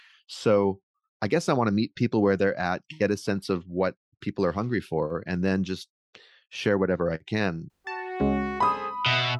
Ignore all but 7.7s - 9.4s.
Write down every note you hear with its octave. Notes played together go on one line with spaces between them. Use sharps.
F#4 A5
C#2 G#3 C#4
G#4 A4 C5 B5 D#6
B2 E5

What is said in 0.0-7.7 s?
so i guess i want to meet people where they're at get a sense of what people are hungry for and then just share whatever I can.